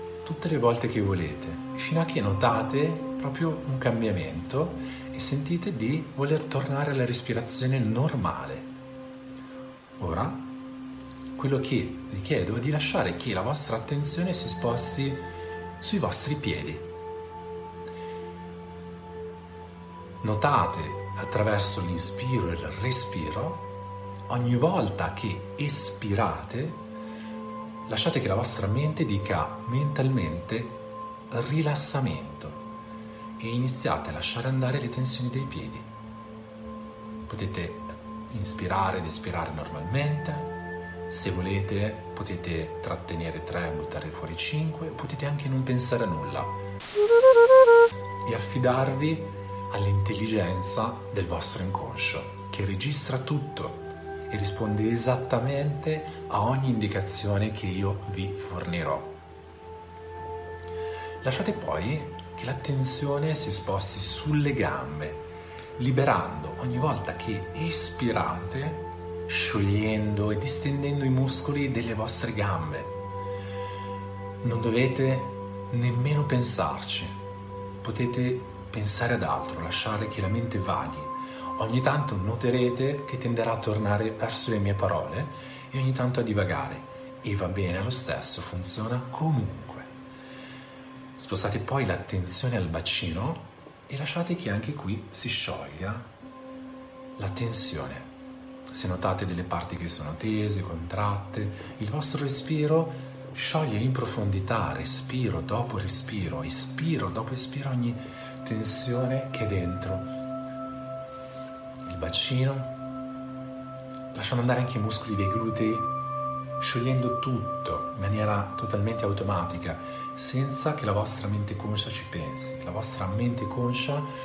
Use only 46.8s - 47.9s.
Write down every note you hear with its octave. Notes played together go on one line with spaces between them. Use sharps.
G#4
A#4
C5
A#4
C5
A#4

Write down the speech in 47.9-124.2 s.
e affidarvi all'intelligenza del vostro inconscio che registra tutto e risponde esattamente a ogni indicazione che io vi fornirò. Lasciate poi che l'attenzione si sposti sulle gambe, liberando ogni volta che espirate, sciogliendo e distendendo i muscoli delle vostre gambe. Non dovete nemmeno pensarci, potete pensare ad altro, lasciare che la mente vaghi Ogni tanto noterete che tenderà a tornare verso le mie parole e ogni tanto a divagare. E va bene lo stesso, funziona comunque. Spostate poi l'attenzione al bacino e lasciate che anche qui si scioglia la tensione. Se notate delle parti che sono tese, contratte, il vostro respiro scioglie in profondità, respiro dopo respiro, espiro dopo espiro ogni tensione che è dentro bacino, lasciando andare anche i muscoli dei glutei, sciogliendo tutto in maniera totalmente automatica, senza che la vostra mente conscia ci pensi. La vostra mente conscia